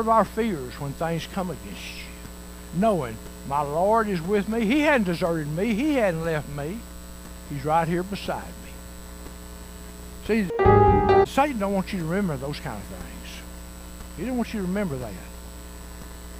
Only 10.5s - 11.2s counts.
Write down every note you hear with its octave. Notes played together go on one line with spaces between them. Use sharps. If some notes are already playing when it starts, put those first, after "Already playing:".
Already playing: A#4
G4
G#2 G#4
G2
G4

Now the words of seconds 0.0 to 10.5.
of our fears when things come against you, knowing My Lord is with me. He hadn't deserted me. He hadn't left me. He's right here beside me. See,